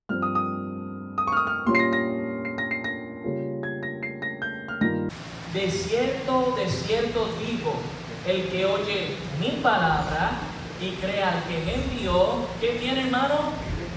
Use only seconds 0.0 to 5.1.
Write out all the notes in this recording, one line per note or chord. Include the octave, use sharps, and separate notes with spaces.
G2 F3 C4 F6
D#6
D#6
D#6
C#6 F6
D#6
F6
A#2 G3 C#4 F4 C6
C7
A#6
A#6
C7
A#6
C7
A#6
C#3 G3 A#3 C#4 F4
G#6
A#6
C7
A#6
G6
F6
G2 D#3 A#3 F4 A#6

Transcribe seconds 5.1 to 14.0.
de cierto, de cierto digo, el que oye mi palabra y crea al que me envió, ¿qué tiene hermano?